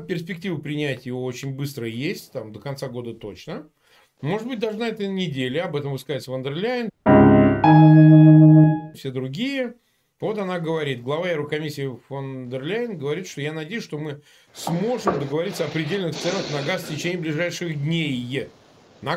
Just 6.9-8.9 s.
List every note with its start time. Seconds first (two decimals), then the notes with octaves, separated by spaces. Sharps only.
7.06 C#2 G#2 C3
7.64 D#3 G#5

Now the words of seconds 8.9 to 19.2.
все другие. Вот она говорит, глава Еврокомиссии фон дер Ляйен говорит, что я надеюсь, что мы сможем договориться о предельных ценах на газ в течение ближайших дней. На